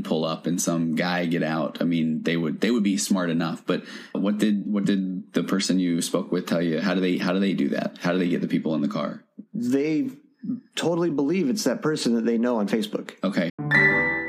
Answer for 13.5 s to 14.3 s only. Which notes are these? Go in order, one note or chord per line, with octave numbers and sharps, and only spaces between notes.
D3
A6
G3 B6
E2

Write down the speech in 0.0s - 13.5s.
pull up and some guy get out, I mean, they would, they would be smart enough. But what did, what did the person you spoke with tell you? How do they, how do they do that? How do they get the people in the car? They totally believe it's that person that they know on Facebook. Okay.